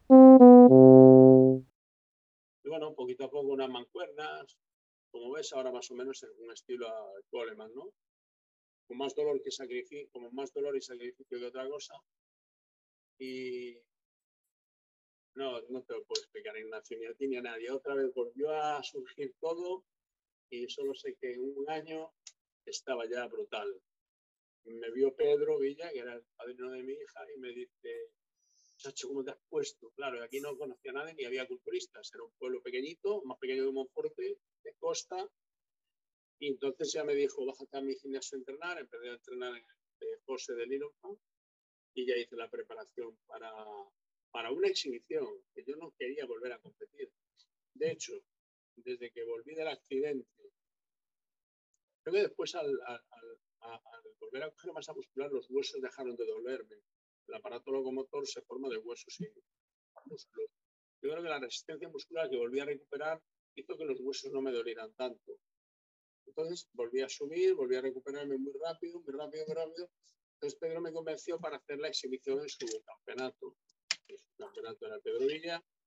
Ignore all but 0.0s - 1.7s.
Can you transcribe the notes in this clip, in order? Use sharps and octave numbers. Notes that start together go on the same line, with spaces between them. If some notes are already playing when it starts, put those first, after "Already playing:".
C4
B3
C3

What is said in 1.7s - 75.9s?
Y bueno, poquito a poco unas mancuernas, como ves ahora más o menos en un estilo a Coleman, ¿no? Con más dolor que sacrificio, como más dolor y sacrificio que otra cosa, y no, no te lo puedo explicar, Ignacio, ni a ti ni a nadie. Otra vez volvió a surgir todo y solo sé que en un año estaba ya brutal. Me vio Pedro Villa, que era el padrino de mi hija, y me dice, Chacho, ¿cómo te has puesto? Claro, aquí no conocía a nadie ni había culturistas. Era un pueblo pequeñito, más pequeño que Monforte, de costa. Y entonces ya me dijo, bájate a mi gimnasio a entrenar. Empecé a entrenar en el José de Littleton y ya hice la preparación para, para una exhibición que yo no quería volver a competir. De hecho, desde que volví del accidente, creo que después al, volver a coger masa muscular los huesos dejaron de dolerme. El aparato locomotor se forma de huesos y músculos. Yo creo que la resistencia muscular que volví a recuperar hizo que los huesos no me dolieran tanto. Entonces volví a subir, volví a recuperarme muy rápido, muy rápido, muy rápido, entonces Pedro me convenció para hacer la exhibición en su campeonato. Su campeonato era Pedro Villa.